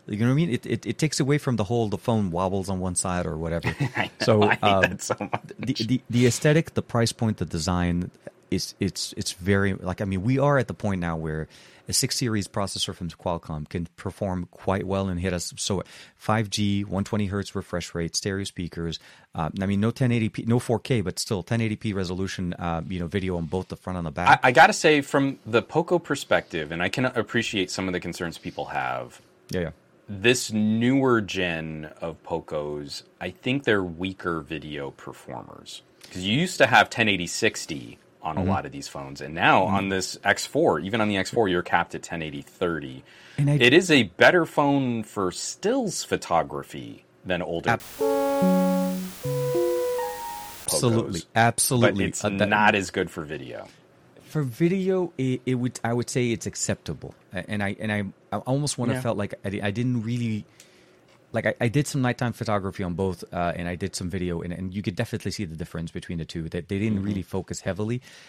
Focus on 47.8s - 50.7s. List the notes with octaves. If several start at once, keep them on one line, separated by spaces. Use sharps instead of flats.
C#4 A4
F#3
C#3 B4
F4
G#5 A#5